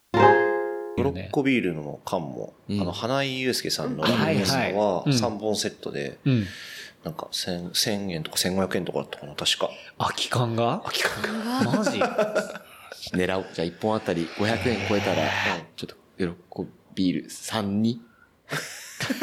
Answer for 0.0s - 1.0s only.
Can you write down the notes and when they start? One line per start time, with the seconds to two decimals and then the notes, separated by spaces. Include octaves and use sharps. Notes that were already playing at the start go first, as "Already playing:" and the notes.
0.14 F4
0.17 A#4
0.20 C5
0.23 G#4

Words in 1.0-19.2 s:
ヨロッコビールの缶も、うん。あの、花井祐介さんのラうんーメン屋さんはい。ははいうん。3本セットで、うん。なんか1000 1000円とか1500円とかだったかな、確か。空き缶が？空き缶が？マジ？狙おう。じゃあ1本あたり500円超えたら、ちょっと、喜ビール3に、